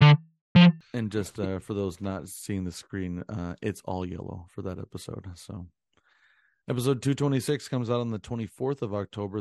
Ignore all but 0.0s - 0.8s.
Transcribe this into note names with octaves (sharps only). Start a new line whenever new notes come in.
D3
F3